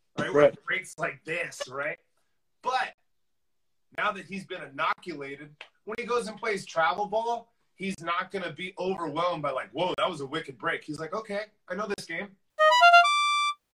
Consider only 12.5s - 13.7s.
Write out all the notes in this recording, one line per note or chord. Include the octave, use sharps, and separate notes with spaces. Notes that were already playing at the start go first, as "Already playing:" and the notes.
D#5
B5
F5
F5
D6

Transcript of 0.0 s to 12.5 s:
right? Where it breaks like this, right? But now that he's been inoculated, when he goes and plays travel ball, he's not gonna be overwhelmed by like, whoa, that was a wicked break. He's like, okay, I know this game.